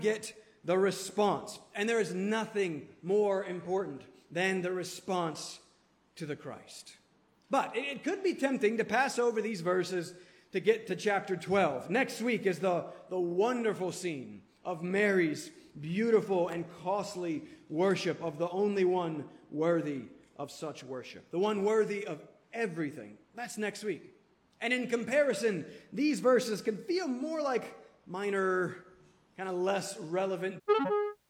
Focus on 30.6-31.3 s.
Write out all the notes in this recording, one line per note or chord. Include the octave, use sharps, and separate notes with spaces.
G#4
A4
C#4
F#3
G#4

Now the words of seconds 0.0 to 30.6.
get the response. And there is nothing more important than the response to the Christ. But it could be tempting to pass over these verses to get to chapter 12. Next week is the, the wonderful scene of Mary's beautiful and costly worship of the only one worthy of such worship, the one worthy of everything. That's next week. And in comparison, these verses can feel more like minor, kind of less relevant